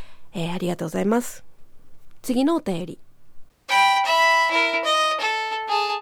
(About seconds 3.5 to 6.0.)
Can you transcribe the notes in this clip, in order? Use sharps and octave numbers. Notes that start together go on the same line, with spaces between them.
G5 B5
E5 B5
E4 A#4
D#5
A4
G#4 A5